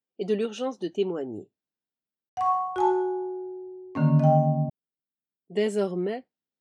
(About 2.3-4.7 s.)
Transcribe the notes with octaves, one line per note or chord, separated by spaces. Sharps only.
F#5 C#6
F#4 G#5 A5
D3 D#3 A#3 C#4
D#5 G5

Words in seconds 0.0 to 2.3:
et de l'urgence de témoigner.